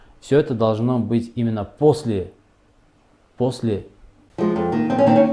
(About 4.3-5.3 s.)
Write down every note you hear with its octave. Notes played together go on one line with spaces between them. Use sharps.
F3 G#3
F2
D#3 A#3
F2 C4
C#4
D#3 A#3 C4
C#4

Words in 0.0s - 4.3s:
все это должно быть именно после, после